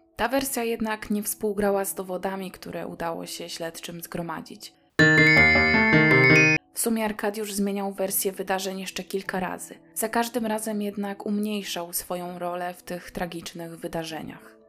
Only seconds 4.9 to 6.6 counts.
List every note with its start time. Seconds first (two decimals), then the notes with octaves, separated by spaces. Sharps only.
4.99 D#3 A6
5.18 D#3 C7
5.27 C#7
5.36 D#2 C7
5.55 D#2
5.74 A3
5.93 D#3
6.11 C3 C7
6.24 C#7
6.30 D#3
6.36 D#7